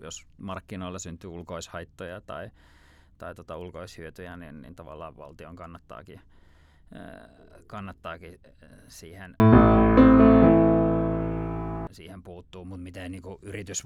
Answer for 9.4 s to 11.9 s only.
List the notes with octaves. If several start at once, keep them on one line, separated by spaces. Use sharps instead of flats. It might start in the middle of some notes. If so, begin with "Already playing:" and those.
Already playing: A2
A1
A2
C4
A3
E3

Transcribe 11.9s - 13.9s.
siihen puuttua, mutta miten niin kuin yritys